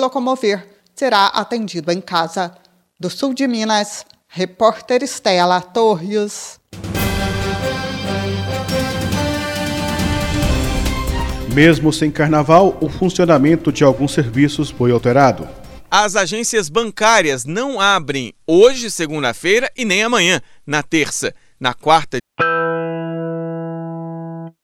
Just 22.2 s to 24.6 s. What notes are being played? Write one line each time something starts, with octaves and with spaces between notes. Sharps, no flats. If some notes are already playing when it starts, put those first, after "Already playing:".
E3 B4 E6 G6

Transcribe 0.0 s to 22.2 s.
locomover será atendido em casa. Do sul de Minas, repórter Estela Torres. Mesmo sem carnaval, o funcionamento de alguns serviços foi alterado. As agências bancárias não abrem hoje, segunda-feira, e nem amanhã, na terça. Na quarta